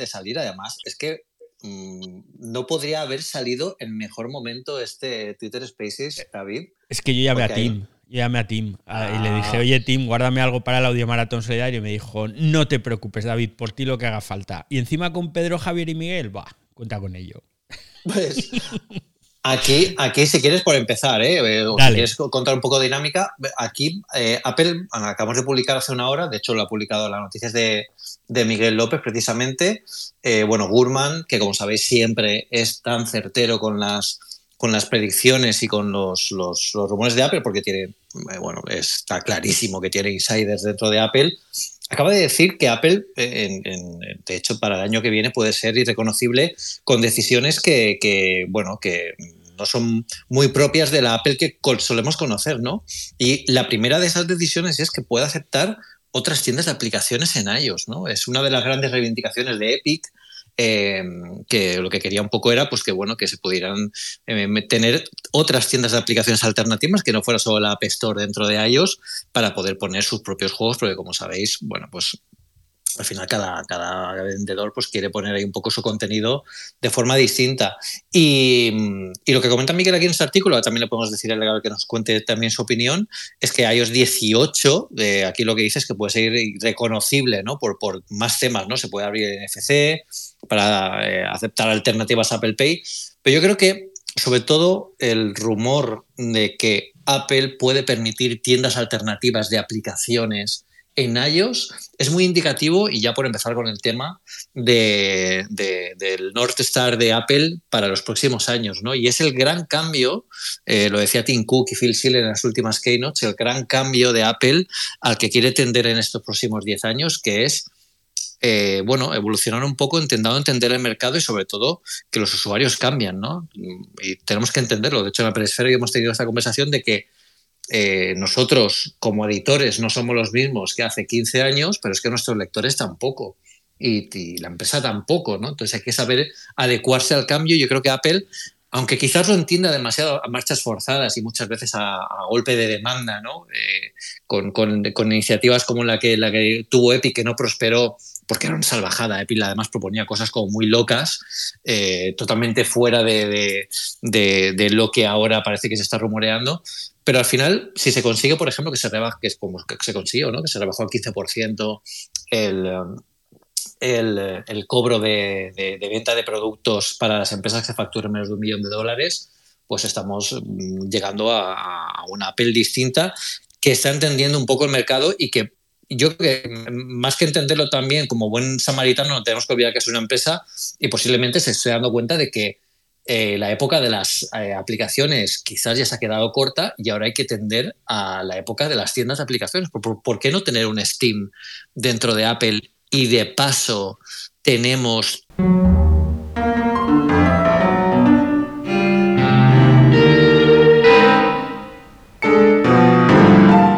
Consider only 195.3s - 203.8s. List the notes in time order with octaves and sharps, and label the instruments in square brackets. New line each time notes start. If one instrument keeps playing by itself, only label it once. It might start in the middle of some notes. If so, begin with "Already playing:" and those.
[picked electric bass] F#3
D#2
[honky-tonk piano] A#3
A#3
C6
D3
F2
E5
A#1
F#3
B2
D4
[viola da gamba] C#3 G3 F4
[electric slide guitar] C3 [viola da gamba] G#3
[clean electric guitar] D#2 [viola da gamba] E4
[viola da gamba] D3 [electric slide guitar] A#4
[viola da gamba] G#3 C#4 D#4 [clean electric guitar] C4 B4
[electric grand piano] G#3 D4 A4 A5 C#7
B2 F3
G#2 D3 F3 G3 A#3 E4
F5 A5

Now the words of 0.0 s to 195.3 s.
de salir, además. Es que Mm, no podría haber salido en mejor momento este Twitter Spaces, eh, David. Es que yo llamé a Tim. Yo llamé a Tim y le dije, ah. oye Tim, guárdame algo para el audio maratón solidario. Y me dijo, no te preocupes, David, por ti lo que haga falta. Y encima con Pedro, Javier y Miguel, va, cuenta con ello. Pues Aquí, aquí, si quieres, por empezar, ¿eh? eh o si quieres contar un poco de dinámica, aquí eh, Apple, acabamos de publicar hace una hora, de hecho lo ha publicado las noticias de, de Miguel López precisamente, eh, bueno, Gurman, que como sabéis siempre es tan certero con las, con las predicciones y con los, los, rumores de Apple, porque tiene, bueno, está clarísimo que tiene insiders dentro de Apple, acaba de decir que Apple, eh, de hecho, para el año que viene puede ser irreconocible con decisiones que, bueno, que no son muy propias de la Apple que solemos conocer, ¿no? Y la primera de esas decisiones es que puede aceptar otras tiendas de aplicaciones en iOS, ¿no? Es una de las grandes reivindicaciones de Epic eh, que lo que quería un poco era pues que bueno que se pudieran eh, tener otras tiendas de aplicaciones alternativas que no fuera solo la App Store dentro de iOS para poder poner sus propios juegos porque como sabéis bueno pues al final cada, cada vendedor pues quiere poner ahí un poco su contenido de forma distinta. Y, y, lo que comenta Miguel aquí en este artículo, también le podemos decir al legal que nos cuente también su opinión, es que iOS 18, de aquí lo que dice es que puede ser reconocible ¿no? por, por más temas, ¿no? Se puede abrir NFC para eh, aceptar alternativas a Apple Pay, pero yo creo que sobre todo el rumor de que Apple puede permitir tiendas alternativas de aplicaciones en iOS es muy indicativo, y ya por empezar con el tema, de, del North Star de Apple para los próximos años. ¿no? Y es el gran cambio, eh, lo decía Tim Cook y Phil Schiller en las últimas keynotes, el gran cambio de Apple al que quiere tender en estos próximos 10 años, que es eh, bueno, evolucionar un poco, intentando entender el mercado y sobre todo que los usuarios cambian, ¿no? Y tenemos que entenderlo. De hecho, en la Peresfera hemos tenido esta conversación de que eh, nosotros como editores no somos los mismos que hace 15 años, pero es que nuestros lectores tampoco. Y, la empresa tampoco, ¿no? Entonces hay que saber adecuarse al cambio. Yo creo que Apple, aunque quizás lo entienda demasiado a marchas forzadas y muchas veces a, golpe de demanda, ¿no? Eh, con, iniciativas como la que, la que tuvo Epic, que no prosperó porque era una salvajada. Epic además proponía cosas como muy locas, eh, totalmente fuera de, lo que ahora parece que se está rumoreando. Pero al final, si se consigue, por ejemplo, que se rebaje, que es como que se consiguió, ¿no? que se rebajó al 15% el, el, el, cobro de, venta de productos para las empresas que facturen menos de un millón de dólares, pues estamos mm, llegando a, una Apple distinta que está entendiendo un poco el mercado y que yo creo que más que entenderlo también como buen samaritano, no tenemos que olvidar que es una empresa y posiblemente se esté dando cuenta de que eh, la época de las eh, aplicaciones quizás ya se ha quedado corta y ahora hay que tender a la época de las tiendas de aplicaciones. ¿Por, qué no tener un Steam dentro de Apple y de paso tenemos